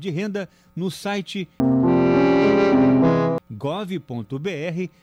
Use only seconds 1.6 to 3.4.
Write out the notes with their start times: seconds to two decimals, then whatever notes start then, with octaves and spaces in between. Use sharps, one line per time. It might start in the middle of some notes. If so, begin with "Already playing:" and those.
Already playing: C3 A#3
1.83 F3 G3
2.13 C#4
2.43 G#3
2.72 C3
3.02 E3 G#3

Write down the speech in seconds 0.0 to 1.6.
de renda no site